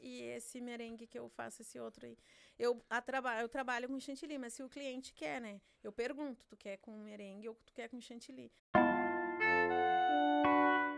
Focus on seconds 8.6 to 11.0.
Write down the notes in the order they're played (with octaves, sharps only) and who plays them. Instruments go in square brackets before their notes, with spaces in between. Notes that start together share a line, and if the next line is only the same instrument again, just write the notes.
[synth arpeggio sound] G#3 B3 E4 [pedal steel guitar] F4 A5
[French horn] F2 [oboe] A4
[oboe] F#5
[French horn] D4
[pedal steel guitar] F#4 [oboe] B4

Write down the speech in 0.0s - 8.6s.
E esse merengue que eu faço, esse outro aí. Eu, a traba eu trabalho com chantilly, mas se o cliente quer, né? Eu pergunto, tu quer com merengue ou tu quer com chantilly?